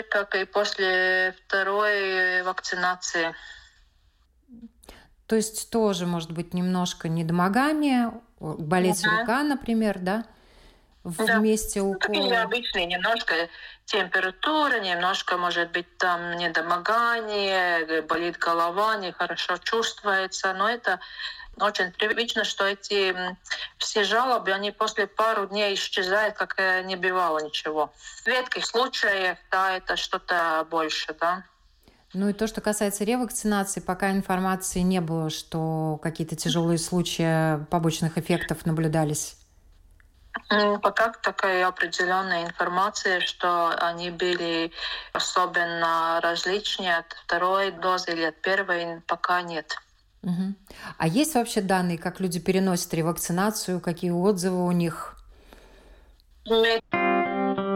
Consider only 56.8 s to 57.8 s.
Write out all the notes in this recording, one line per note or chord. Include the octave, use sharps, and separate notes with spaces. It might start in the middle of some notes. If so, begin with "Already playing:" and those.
G3 C4 F4
G3 C4
G3